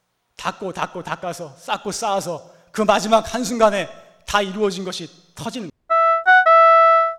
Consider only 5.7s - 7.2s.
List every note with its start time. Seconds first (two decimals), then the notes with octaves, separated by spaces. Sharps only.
5.90 E5
6.27 F#5
6.46 E5